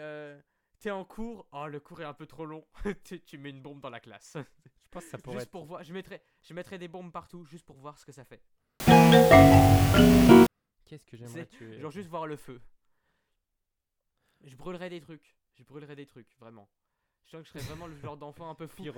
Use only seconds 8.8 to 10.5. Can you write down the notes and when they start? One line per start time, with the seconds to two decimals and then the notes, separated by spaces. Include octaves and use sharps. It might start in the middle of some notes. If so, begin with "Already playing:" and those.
8.87 E3 A#3 A#4 C5 F#5 G#5
9.12 A#4 C5 F#5
9.31 F#1 G2 D3 C#4 E5 F#5
9.52 G#2 G5
9.94 G#1 D#3 F3 B3 G#4
10.29 A#3 E4 F#4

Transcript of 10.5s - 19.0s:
Qu'est-ce que j'aimerais tuer Genre juste voir le feu. Je brûlerais des trucs, je brûlerais des trucs, vraiment. Je sens que je serais vraiment le genre d'enfant un peu fou.